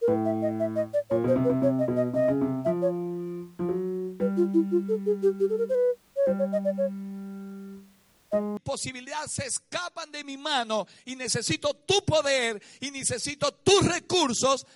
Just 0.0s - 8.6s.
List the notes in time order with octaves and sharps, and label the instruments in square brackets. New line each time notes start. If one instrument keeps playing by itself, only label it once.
[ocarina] A#4
[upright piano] A2 [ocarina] B4
[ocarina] E5
D#5
E5
D#5
D5
[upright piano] A#2 [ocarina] C#5
[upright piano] B2 [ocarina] C5
[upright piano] C3
[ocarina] B4
[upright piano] C3
[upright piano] C3 [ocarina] C#5
[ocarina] D#5
[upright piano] B2
[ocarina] D#5
[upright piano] C3 [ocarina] D#5
[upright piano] C#3
C3
[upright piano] F3 [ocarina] E5
[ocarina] C#5
[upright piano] F3
F#3
[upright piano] G3 [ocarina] B4
[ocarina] F4
E4
F4
A4
G#4
G4
G4
A4
A#4
C5
B4
C#5
[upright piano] G3 [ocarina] C5
[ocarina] C#5
D#5
D5
C#5
[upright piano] G#3 [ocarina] D#5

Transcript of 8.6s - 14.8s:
posibilidad se escapan de mi mano y necesito tu poder y necesito tus recursos